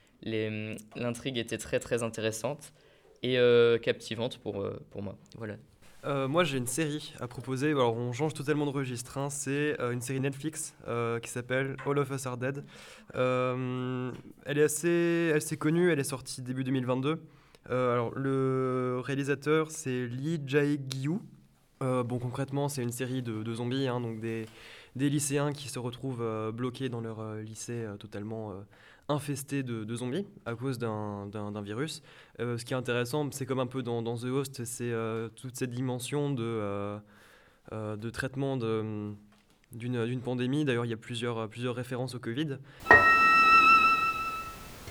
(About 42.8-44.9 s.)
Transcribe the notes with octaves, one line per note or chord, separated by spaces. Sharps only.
E6 A#6